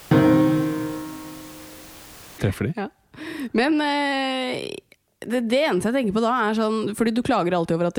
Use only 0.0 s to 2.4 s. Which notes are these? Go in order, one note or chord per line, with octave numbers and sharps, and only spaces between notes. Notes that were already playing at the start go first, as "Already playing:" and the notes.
D#3 C4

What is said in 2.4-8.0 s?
treffer de. Ja. Men eh, det, det eneste jeg tenker på da, er sånn Fordi du klager alltid over at